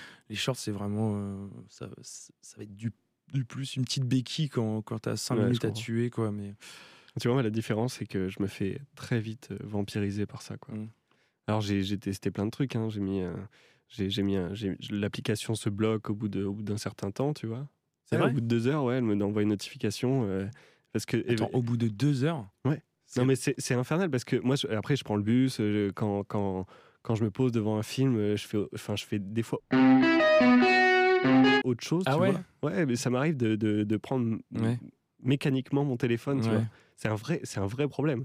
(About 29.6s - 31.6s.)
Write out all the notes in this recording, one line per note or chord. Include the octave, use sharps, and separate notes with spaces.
C3
E4
D#5
B3
F#4
C3
G#4